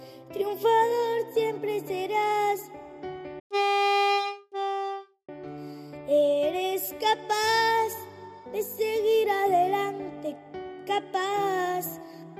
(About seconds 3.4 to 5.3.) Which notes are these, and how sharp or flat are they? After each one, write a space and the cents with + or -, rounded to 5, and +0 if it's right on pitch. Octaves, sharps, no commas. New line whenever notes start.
G4 +45
G4 +5